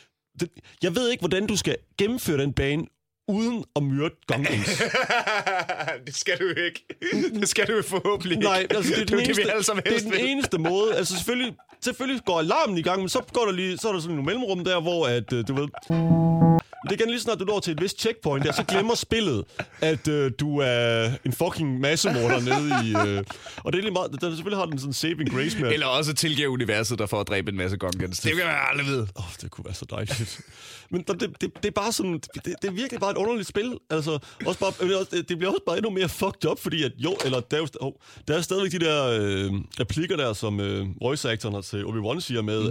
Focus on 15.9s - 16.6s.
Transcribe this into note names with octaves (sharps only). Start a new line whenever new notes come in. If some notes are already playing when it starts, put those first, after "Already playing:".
Already playing: E3
E3
E3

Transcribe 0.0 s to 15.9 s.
Det, jeg ved ikke, hvordan du skal gennemføre den bane, uden at myrde Gungans. det skal du ikke. Det skal du forhåbentlig ikke. Nej, altså, det er den, det, eneste, sammen det er den eneste måde. Altså selvfølgelig, selvfølgelig går alarmen i gang, men så går der lige, så er der sådan nogle mellemrum der, hvor at, øh, du ved,